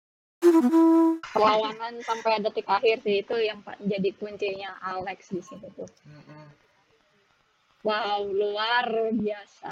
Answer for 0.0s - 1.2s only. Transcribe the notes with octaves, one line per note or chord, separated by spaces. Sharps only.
F4
E4
B3
E4